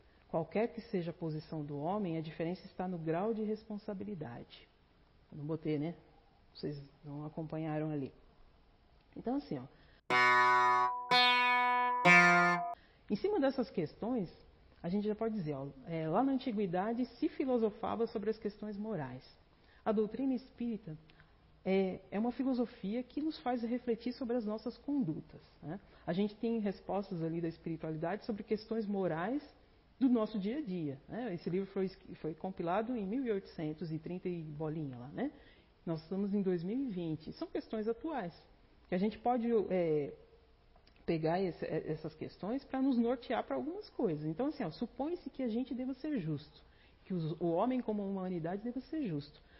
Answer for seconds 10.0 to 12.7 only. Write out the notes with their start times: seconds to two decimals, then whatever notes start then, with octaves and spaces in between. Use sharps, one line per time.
10.10 B2
11.11 B3
12.05 F3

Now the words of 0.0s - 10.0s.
Qualquer que seja a posição do homem, a diferença está no grau de responsabilidade. Eu não botei, né? Vocês não acompanharam ali. Então, assim, ó,